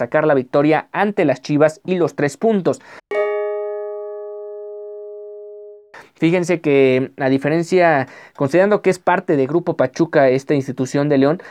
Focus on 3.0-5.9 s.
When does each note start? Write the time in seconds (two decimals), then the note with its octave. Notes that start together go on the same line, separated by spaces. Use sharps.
3.11 G#4 D#5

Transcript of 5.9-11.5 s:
Fíjense que a diferencia, considerando que es parte de Grupo Pachuca esta institución de León,